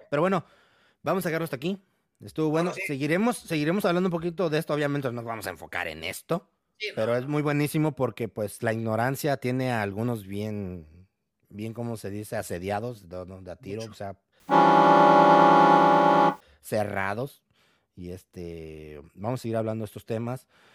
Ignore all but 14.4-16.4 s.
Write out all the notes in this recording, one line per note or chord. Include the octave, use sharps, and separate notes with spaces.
E3 F3 G3 C#4 D4